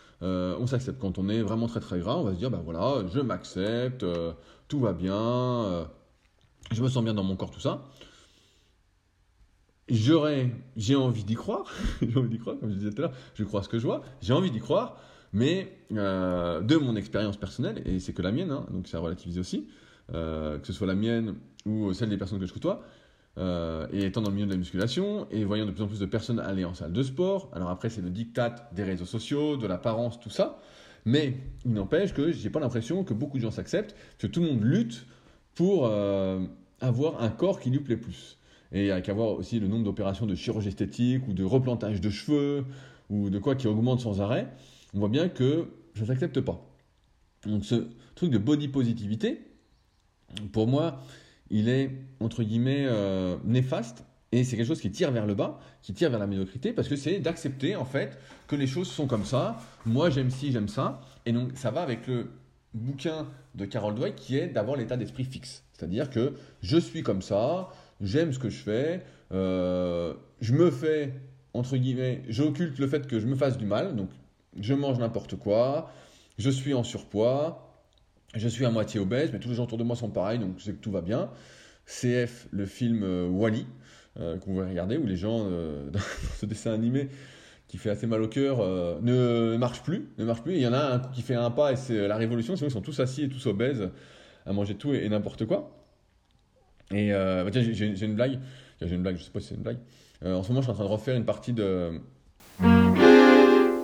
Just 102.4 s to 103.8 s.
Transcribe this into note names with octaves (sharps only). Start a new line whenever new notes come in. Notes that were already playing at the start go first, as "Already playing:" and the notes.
F#2 A#3
C4 D4 F4 G4 G#4 C5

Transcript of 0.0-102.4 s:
on s'accepte. Quand on est vraiment très très gras, on va se dire, bah voilà, je m'accepte, tout va bien, je me sens bien dans mon corps, tout ça. J'aurais, j'ai envie d'y croire, j'ai envie d'y croire, comme je disais tout à l'heure, je crois ce que je vois, j'ai envie d'y croire, mais euh, de mon expérience personnelle, et c'est que la mienne, hein, donc ça relativise aussi, euh, que ce soit la mienne ou celle des personnes que je côtoie, euh, et étant dans le milieu de la musculation, et voyant de plus en plus de personnes aller en salle de sport, alors après c'est le diktat des réseaux sociaux, de l'apparence, tout ça, mais il n'empêche que j'ai pas l'impression que beaucoup de gens s'acceptent, que tout le monde lutte pour avoir un corps qui lui plaît plus. Et il n'y a qu'à voir aussi le nombre d'opérations de chirurgie esthétique ou de replantage de cheveux ou de quoi qui augmente sans arrêt. On voit bien que ça ne s'accepte pas. Donc ce truc de body positivité, pour moi, il est entre guillemets euh, néfaste et c'est quelque chose qui tire vers le bas, qui tire vers la médiocrité, parce que c'est d'accepter en fait que les choses sont comme ça. Moi j'aime ci, j'aime ça, et donc ça va avec le bouquin de Carol Dweck qui est d'avoir l'état d'esprit fixe. C'est-à-dire que je suis comme ça, j'aime ce que je fais, euh, je me fais, entre guillemets, j'occulte le fait que je me fasse du mal, donc je mange n'importe quoi, je suis en surpoids, je suis à moitié obèse, mais tous les gens autour de moi sont pareils, donc c'est que tout va bien. CF, le film euh, Wally, euh, vous pouvez regarder, où les gens, dans ce dessin animé, qui fait assez mal au cœur, ne marche plus, ne marche plus. Il y en a un qui fait un pas et c'est la révolution, sinon ils sont tous assis et tous obèses à manger tout et n'importe quoi. Et euh, bah j'ai une blague. J'ai une blague, je sais pas si c'est une blague. Euh, en ce moment, je suis en train de refaire une partie de,